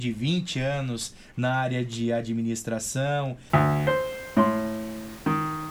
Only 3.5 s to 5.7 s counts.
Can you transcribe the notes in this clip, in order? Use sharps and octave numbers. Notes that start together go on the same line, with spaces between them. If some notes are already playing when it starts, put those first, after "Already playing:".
D2
C5
A2 C6
D#3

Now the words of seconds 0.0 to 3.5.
de 20 anos na área de administração